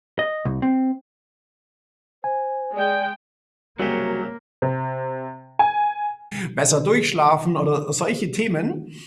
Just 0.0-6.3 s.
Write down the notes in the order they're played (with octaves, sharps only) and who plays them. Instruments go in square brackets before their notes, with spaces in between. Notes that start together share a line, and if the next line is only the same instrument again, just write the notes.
[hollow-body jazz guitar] D#5
C2
C4
[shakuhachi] C5 [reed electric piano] G#5
[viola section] G#3 G5 [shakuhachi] D5
[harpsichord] C2 C#3 G4 [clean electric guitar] F#3 [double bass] A#3
[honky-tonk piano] C3
G#5